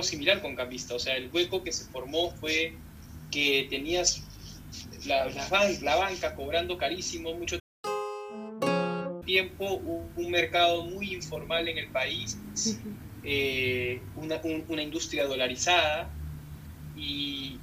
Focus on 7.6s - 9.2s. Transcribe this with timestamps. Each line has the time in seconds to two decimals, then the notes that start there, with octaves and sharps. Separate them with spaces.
7.84 G#4 C5
8.29 A3
8.62 C#3 F3 C#4 C#5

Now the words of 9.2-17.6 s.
tiempo, un, mercado muy informal en el país, eh, una, una, industria dolarizada. Y,